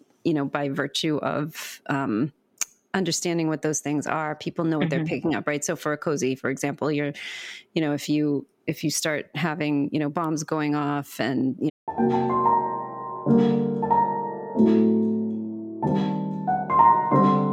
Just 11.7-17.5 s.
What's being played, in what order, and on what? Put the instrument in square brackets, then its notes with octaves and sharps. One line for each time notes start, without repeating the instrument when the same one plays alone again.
[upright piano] A5
C3 F#3 A#3 G5
A5
C6
A#5
D3 G3 A#3
A5
A#5
A2 F#3 A3 C4
D#3 G3 C4 A5
F#5
C6
A#5
D3 G3 C4 C6